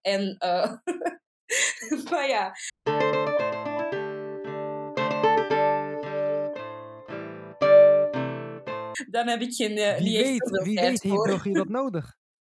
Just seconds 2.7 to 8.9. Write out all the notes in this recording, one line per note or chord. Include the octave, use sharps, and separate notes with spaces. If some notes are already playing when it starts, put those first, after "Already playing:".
D3 A3 A4
C5
C5
D5
A2 A3 C5
C5
D4
E4
D3 A3 G4
D3 A3
D3 A3 C5
C5
A4
G4
D3 G3 A4
D3 G3
A2 A3 C5
A2 E3 G3
D3 G3 D5
C3 E3 A3
E3 A3 C5
A2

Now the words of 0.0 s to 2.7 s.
En... eh, maar ja,